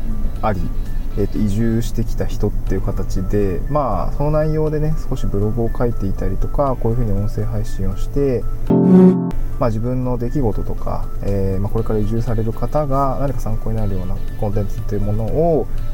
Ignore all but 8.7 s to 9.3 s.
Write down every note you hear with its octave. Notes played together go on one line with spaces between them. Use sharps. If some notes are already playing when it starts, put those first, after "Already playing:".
Already playing: C3 F3 A3 D4
F#3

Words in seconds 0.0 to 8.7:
あり、えーと、移住してきた人っていう形でまあその内容でね少しブログを書いていたりとかこういうふうに音声配信をして